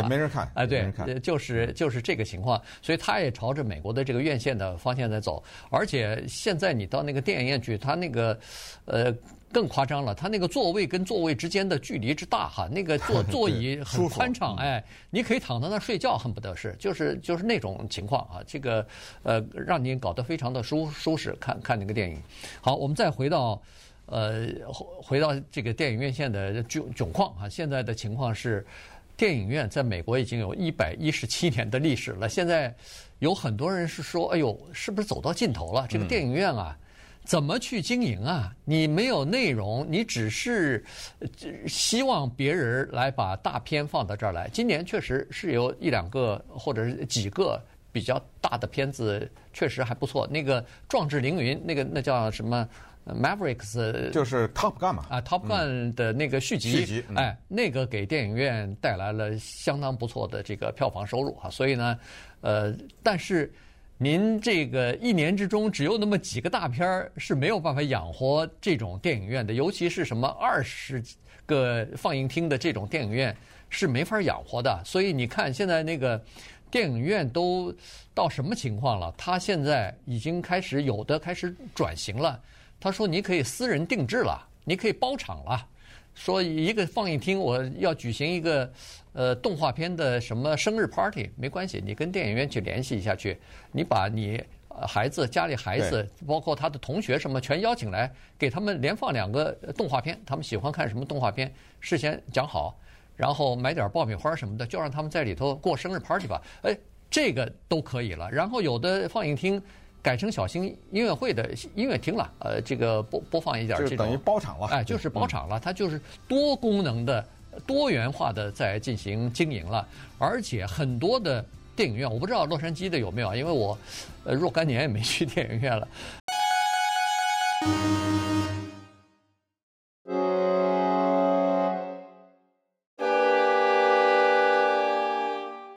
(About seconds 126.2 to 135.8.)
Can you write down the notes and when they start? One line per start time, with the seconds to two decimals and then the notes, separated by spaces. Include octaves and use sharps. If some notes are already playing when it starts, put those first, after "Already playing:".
126.28 F#5 G#5
127.62 G2 D#4
130.08 F#3 C#4 F#4 G#4 C5 E5
133.00 A#3 D4 G4 B4 G#5